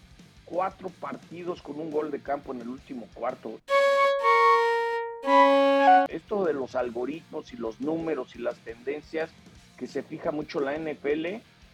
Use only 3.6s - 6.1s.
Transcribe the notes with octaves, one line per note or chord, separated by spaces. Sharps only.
C#5 C#6
C#6
A#4 C#6
C#4 B5
G#5
F#5